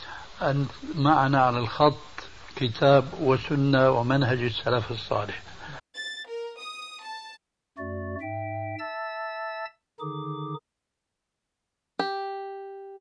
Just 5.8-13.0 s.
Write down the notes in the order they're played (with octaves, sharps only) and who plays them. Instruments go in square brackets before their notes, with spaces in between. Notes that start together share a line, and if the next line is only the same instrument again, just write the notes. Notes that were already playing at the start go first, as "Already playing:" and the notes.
[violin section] A6
A#4
D#6
A5
[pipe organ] F#2 A3 F#4 D5
G#2 E5 G5
E5 A5 E6 A6
D3 D#3 D#4 G#4 D6
[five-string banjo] G4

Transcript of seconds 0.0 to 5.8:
أن معنا على الخط كتاب وسنة ومنهج السلف الصالح.